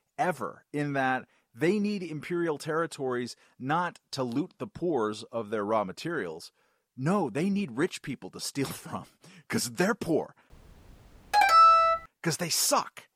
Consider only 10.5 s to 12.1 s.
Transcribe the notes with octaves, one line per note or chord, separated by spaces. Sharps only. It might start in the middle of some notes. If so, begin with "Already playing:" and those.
G#5
G5
E5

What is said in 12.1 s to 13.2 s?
because they suck.